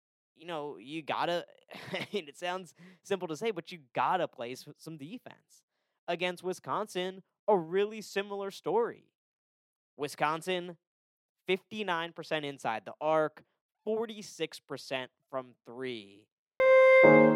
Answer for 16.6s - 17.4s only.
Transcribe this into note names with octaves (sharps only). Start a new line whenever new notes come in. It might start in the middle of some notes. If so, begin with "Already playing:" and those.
Already playing: C5
D#3 A#3 D#4 G#4 C#5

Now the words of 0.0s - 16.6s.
you know, you gotta, and it sounds simple to say, but you gotta play some defense. Against Wisconsin, a really similar story. Wisconsin, 59% inside the arc, 46% from three.